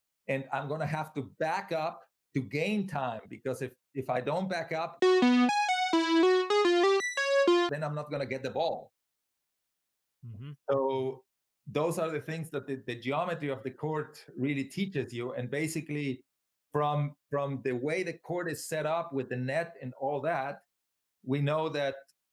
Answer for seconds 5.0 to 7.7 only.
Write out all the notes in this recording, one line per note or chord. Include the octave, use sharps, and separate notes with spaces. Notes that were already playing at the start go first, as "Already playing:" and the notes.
F#4
B3
G#5
F#5
E4
F#4
G#4
F4
G4
B6
C#5
F4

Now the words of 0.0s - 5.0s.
and I'm going to have to back up to gain time because if if I don't back up,